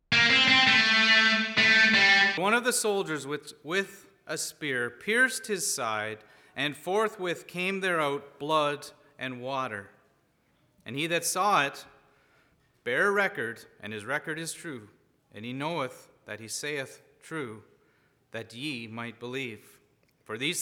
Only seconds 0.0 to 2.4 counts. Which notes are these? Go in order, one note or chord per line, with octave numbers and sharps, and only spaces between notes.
A#3
C4
C4
A3
A3
G3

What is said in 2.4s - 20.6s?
one of the soldiers with, with a spear pierced his side, and forthwith came there out blood and water. And he that saw it bare record, and his record is true, and he knoweth that he saith true, that ye might believe. For these